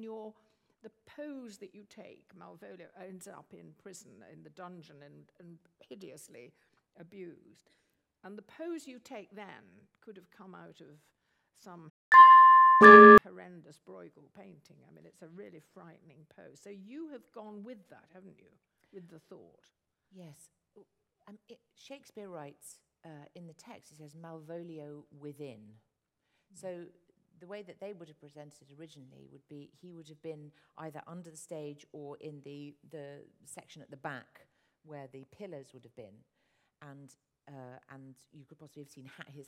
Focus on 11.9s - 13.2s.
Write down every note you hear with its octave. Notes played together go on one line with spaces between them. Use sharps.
C6 A6
A3 G#4 D6 G#6 A6